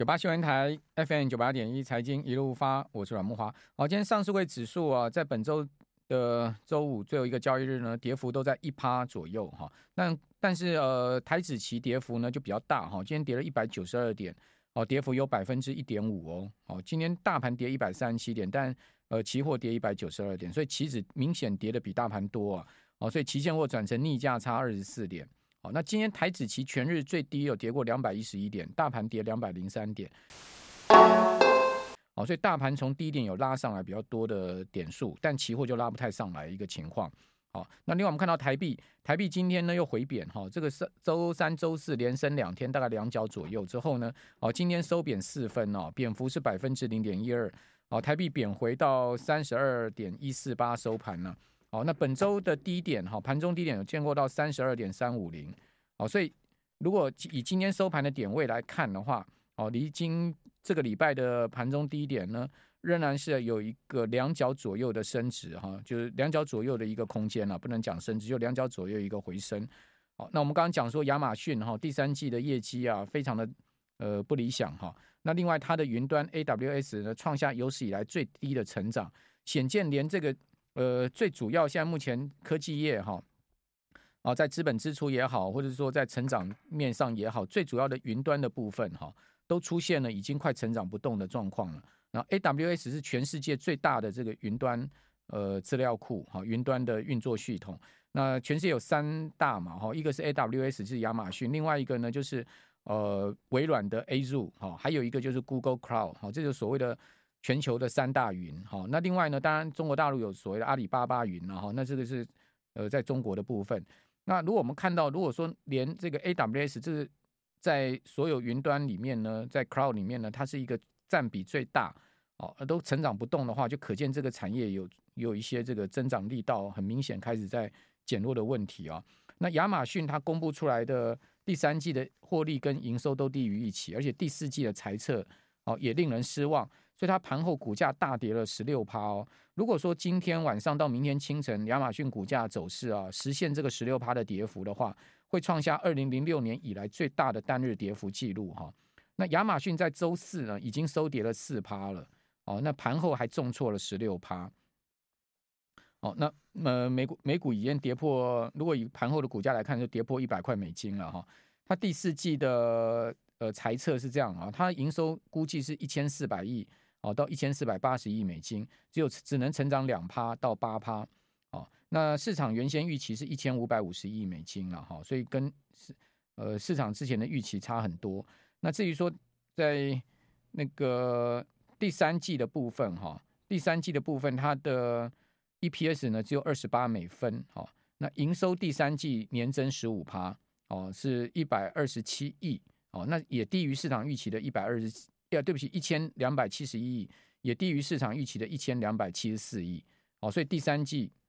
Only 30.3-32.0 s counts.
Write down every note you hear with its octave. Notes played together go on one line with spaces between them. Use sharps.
F#3 A3
C5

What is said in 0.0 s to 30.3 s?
九八新闻台 FM 九八点一财经一路发，我是阮慕华。好，今天上市会指数啊，在本周的周五最后一个交易日呢，跌幅都在一趴左右哈。但但是呃，台指期跌幅呢就比较大哈，今天跌了一百九十二点，哦，跌幅有百分之一点五哦。哦，今天大盘跌一百三十七点，但呃，期货跌一百九十二点，所以期指明显跌的比大盘多啊。哦，所以期现货转成逆价差二十四点。那今天台指期全日最低有跌过两百一十一点，大盘跌两百零三点，